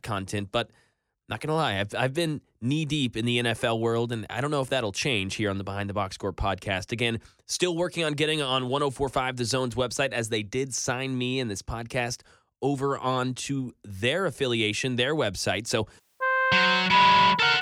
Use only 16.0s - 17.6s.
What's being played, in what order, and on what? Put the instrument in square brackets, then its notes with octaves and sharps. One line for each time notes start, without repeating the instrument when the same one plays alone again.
[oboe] C5
[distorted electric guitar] F#3
[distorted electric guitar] F#3 G#3 [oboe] B5
[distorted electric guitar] A4 F#5 [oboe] A#4